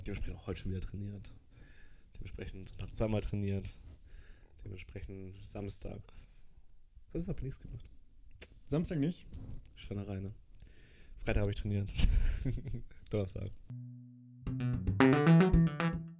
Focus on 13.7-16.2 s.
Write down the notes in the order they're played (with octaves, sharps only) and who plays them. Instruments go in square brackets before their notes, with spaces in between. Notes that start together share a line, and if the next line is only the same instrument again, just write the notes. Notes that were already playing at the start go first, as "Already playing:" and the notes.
Already playing: [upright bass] B2
C3
B2
F#2
G2
C3
D3
E3
F#3
E3
D3
E3
E3